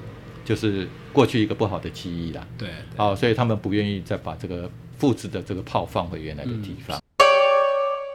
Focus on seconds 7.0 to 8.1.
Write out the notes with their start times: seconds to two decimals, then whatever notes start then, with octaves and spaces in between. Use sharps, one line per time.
7.20 C#5 D5 G5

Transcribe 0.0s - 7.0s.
就是过去一个不好的记忆啦。对，对啊，所以他们不愿意再把这个复制的这个炮放回原来的地方。